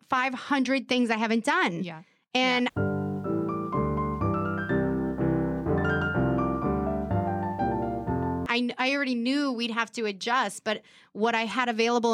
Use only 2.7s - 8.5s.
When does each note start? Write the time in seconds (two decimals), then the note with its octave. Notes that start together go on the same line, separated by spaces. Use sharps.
2.76 G2 D3 G3 F6
3.24 A2 E3 G3 E6
3.49 D6
3.72 D2 D3 G3 C6
3.97 C6
4.21 G2 E3 G3 D6
4.34 E6
4.45 F6
4.58 G6
4.69 C2 C3 E3 G3 A6
5.18 C2 C3 E3
5.66 F2 D3 G3
5.78 A6
5.84 F6
5.89 G6
6.01 F6
6.14 C2 C3 F3
6.38 D6
6.62 D2 D3 G3 D6
6.86 E5
7.10 G2 F3 F5
7.27 G5
7.43 A5
7.58 C2 A#2 G3 G5
7.71 A5
7.82 F5
8.06 F2 C3 F3 A5
8.22 A5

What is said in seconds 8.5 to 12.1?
I, I already knew we'd have to adjust, but what I had available